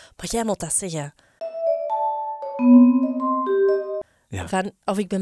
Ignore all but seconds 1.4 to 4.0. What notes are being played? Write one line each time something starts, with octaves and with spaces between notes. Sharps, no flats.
E5
D5
A5
C#5
B3
C4
D#5
C6
G4
D#5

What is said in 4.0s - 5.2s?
Ja. Van, of ik ben